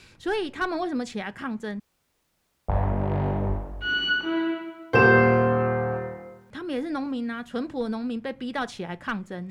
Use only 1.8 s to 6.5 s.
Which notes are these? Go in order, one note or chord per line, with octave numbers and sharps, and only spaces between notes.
G1
F#6
E4
D#1 A#2 C5 E7